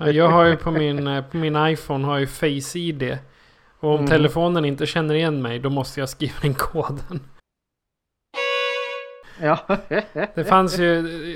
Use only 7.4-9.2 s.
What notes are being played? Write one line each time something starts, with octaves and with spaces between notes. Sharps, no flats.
B4 C#5